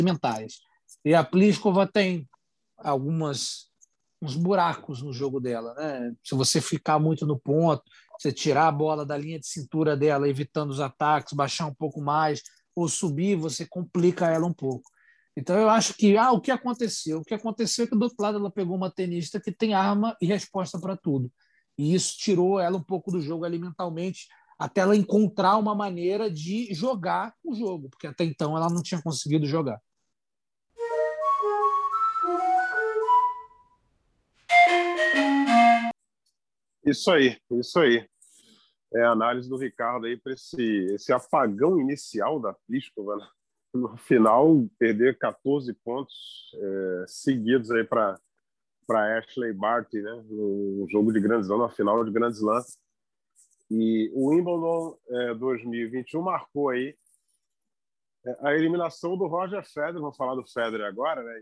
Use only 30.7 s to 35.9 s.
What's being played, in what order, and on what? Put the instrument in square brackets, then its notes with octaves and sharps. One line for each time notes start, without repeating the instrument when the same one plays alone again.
[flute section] A#4
D#5
C#6
G#4
C#6
E6
F4
F#5
F#6
A4
B5
[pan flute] F5
F4
D#5
C#4
A#3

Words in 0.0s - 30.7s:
mentais. E a Pliskova tem algumas uns buracos no jogo dela, né? Se você ficar muito no ponto, você tirar a bola da linha de cintura dela, evitando os ataques, baixar um pouco mais ou subir, você complica ela um pouco. Então eu acho que ah, o que aconteceu? O que aconteceu é que do outro lado ela pegou uma tenista que tem arma e resposta para tudo. E isso tirou ela um pouco do jogo alimentalmente, até ela encontrar uma maneira de jogar o jogo, porque até então ela não tinha conseguido jogar.